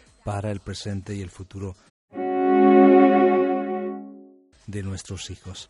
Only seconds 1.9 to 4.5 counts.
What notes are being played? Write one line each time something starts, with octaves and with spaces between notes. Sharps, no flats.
G#3 C#4 F#4